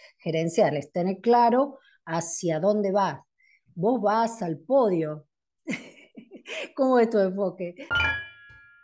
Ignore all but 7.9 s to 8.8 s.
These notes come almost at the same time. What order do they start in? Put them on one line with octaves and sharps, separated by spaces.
F6 F#7 D7 G#6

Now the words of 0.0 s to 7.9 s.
gerenciales, tener claro hacia dónde vas. Vos vas al podio. ¿Cómo es tu enfoque?